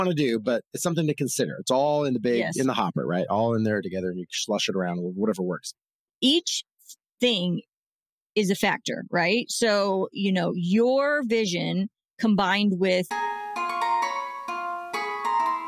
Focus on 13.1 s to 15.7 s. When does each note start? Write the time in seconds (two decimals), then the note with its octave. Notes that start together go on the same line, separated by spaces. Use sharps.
13.11 G#4 G#5 A#5
13.56 F4 C6
13.69 C#6
13.81 A#5 C6
14.02 C#5 B5 C#6
14.48 F4
14.93 G#4 B5 C#6
15.25 A#5 C6
15.40 E4
15.46 C6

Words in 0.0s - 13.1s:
want to do, but it's something to consider. It's all in the big Yes. in the hopper, right? All in there together, and you slush it around, whatever works. each thing is a factor, right? So, you know, your vision combined with